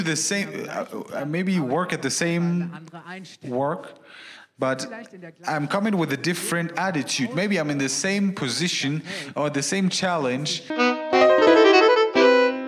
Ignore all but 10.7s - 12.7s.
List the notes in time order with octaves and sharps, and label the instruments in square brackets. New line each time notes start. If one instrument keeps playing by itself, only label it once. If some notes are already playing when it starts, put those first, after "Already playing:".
Already playing: [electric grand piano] D#4
[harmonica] B3
[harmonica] C4 [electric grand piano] F#4
[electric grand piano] D#5
C5
D#4
[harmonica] A4
[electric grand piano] E4 [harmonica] B4
[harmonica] A4
G4
F#4
A4
B4
A4
[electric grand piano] C4 [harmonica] E4 G4 B4